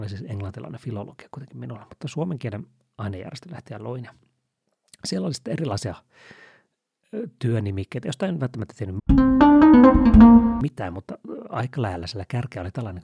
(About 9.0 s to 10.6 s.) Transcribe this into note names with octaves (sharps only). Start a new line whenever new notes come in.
C#4
C4
D4
D#4
B3
C4
C4
A#3
A3
A#3